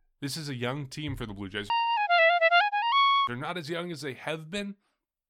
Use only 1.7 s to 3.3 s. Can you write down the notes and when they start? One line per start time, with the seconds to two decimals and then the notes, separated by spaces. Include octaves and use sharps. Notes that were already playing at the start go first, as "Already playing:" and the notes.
Already playing: A#5
1.97 G#5
2.08 F5
2.18 E5
2.30 F5
2.40 E5
2.50 F5
2.61 G#5
2.72 G#5
2.82 A#5
2.92 C#6